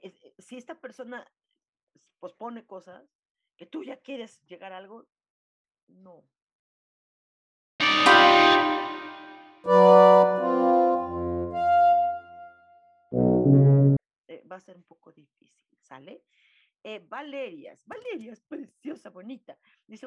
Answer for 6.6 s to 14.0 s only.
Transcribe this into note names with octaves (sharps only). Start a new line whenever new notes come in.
D#4 D5
F4 G4 B5
F#3 B4 D5
C4 F4
F2
F5
B1
C#3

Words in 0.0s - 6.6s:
eh, si esta persona pospone cosas, que tú ya quieres llegar a algo, no,